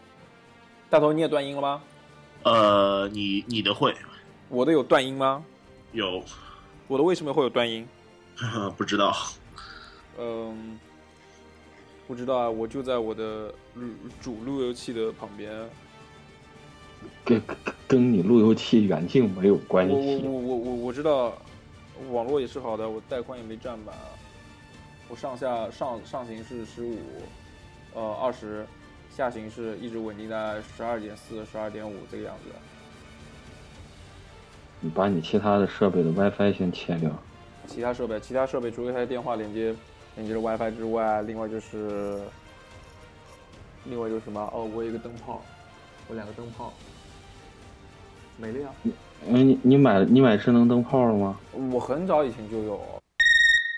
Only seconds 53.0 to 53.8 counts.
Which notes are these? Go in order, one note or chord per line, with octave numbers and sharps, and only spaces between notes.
A#6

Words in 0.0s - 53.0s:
大头你也断音了吗？呃，你你的会我的有断音吗？有我的为什么会有断音？不知道？嗯，不知道啊，我就在我的主路由器的旁边。跟跟跟你路由器远近没有关我我系。我我我我知道，网络也是好的，我带宽也没占满，我上下上上行是十五，呃二十，下行是一直稳定在十二点四、十二点五这个样子。你把你其他的设备的 WiFi 先切掉。其他设备，其他设备除了它的电话连接 连接着 WiFi 之外，另外就是 另外就是什么？哦，我有一个灯泡，我两个灯泡没了呀。哎，你你买你买智能灯泡了吗？我很早以前就有，